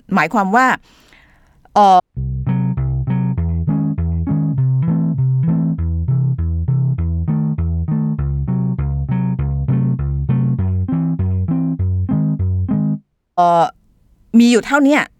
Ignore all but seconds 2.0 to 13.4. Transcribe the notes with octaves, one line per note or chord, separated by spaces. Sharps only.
C2
C3 F#3
C2
C3 F#3
E2
D#3 G#3 C#4
E2
D#3 G#3 C#4
C3
E3 A3 C4
C3
E3 A3 C4
E2
C3 E3
E2
C3 E3
E2
D#3 A3
E2
D#3 A3
C#2
C3 F#3
C#2
C3 F#3
C#2
C3 F#3 A3
C#2
C3 F#3 A3
F#2
E3 C4
F#2
E3 C4
F#2
D#3 G#3 C4
F#2
D#3 G#3 C4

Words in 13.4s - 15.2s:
อมีอยู่เท่านี้